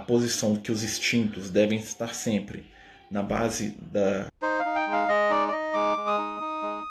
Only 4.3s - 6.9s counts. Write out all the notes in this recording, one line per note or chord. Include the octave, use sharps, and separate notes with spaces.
D#4 C5
F5
D#4
G5
G#3
F5
G#3 D#5
D#4 D5
D5
D#4 D#5
G#3 D6
G#3
D#6
D#4
D#4
G#3